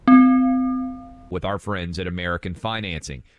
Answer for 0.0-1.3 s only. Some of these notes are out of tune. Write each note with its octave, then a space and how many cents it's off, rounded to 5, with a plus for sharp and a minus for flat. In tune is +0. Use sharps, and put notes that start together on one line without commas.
C4 -30